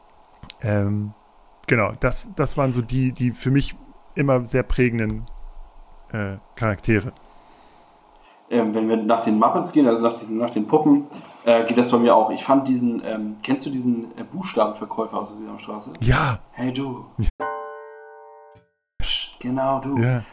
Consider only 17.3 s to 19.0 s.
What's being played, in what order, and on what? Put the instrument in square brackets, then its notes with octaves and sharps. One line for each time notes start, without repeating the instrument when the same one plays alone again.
[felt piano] A4 D5 G5 A#5 C6 F#6